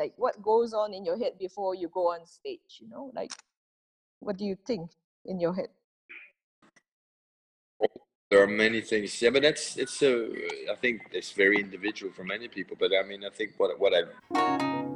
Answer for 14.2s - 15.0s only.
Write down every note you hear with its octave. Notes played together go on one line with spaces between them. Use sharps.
F4
D#4 F#4 A#4 C#5
C#4
C#4 D#4
B3